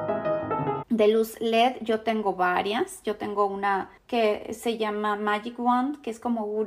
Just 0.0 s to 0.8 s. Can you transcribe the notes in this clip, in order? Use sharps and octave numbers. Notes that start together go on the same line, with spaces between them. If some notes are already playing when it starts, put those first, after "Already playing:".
Already playing: A1 C#4 D#5
G#3 E5
E3 D#5
G#1
A4
C#3
G#4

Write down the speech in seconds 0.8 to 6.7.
De luz LED yo tengo varias. Yo tengo una que se llama Magic Wand, que es como